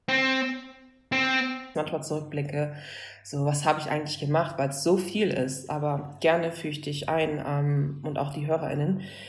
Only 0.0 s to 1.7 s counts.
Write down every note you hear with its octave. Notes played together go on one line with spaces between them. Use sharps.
C4
C4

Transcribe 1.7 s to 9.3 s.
manchmal zurückblicke, so was habe ich eigentlich gemacht, weil es so viel ist. Aber gerne führe ich dich ein ähm, und auch die HörerInnen.